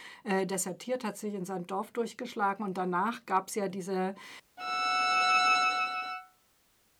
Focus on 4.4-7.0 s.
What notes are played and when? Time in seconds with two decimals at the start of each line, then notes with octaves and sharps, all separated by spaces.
4.64 F#5 E6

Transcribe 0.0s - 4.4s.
äh, desertiert, hat sich in sein Dorf durchgeschlagen und danach gab es ja diese